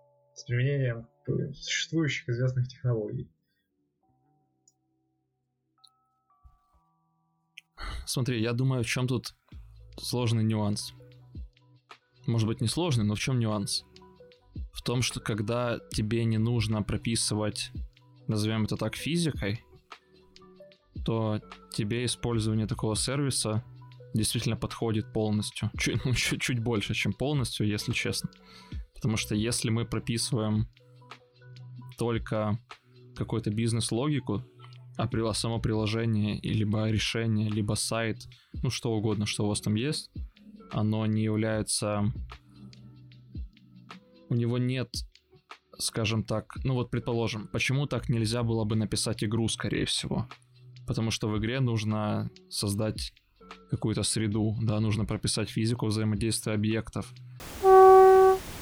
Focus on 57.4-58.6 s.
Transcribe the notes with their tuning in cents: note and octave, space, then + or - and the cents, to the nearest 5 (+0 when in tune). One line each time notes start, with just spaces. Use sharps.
F#4 +45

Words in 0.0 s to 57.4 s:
с применением существующих известных технологий. Смотри, я думаю, в чем тут сложный нюанс. Может быть, не сложный, но в чем нюанс? В том, что когда тебе не нужно прописывать, назовем это так, физикой, то тебе использование такого сервиса действительно подходит полностью. Чуть, ну, чуть, чуть больше, чем полностью, если честно. Потому что если мы прописываем только какую-то бизнес-логику, а при- само приложение, либо решение, либо сайт, ну что угодно, что у вас там есть, оно не является... У него нет, скажем так, ну вот предположим, почему так нельзя было бы написать игру, скорее всего? Потому что в игре нужно создать какую-то среду, да, нужно прописать физику взаимодействия объектов,